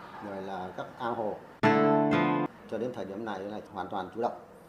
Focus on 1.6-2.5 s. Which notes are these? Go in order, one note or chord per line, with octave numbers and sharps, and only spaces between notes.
D3 A3 E4 A4
F3 B3 F4 C5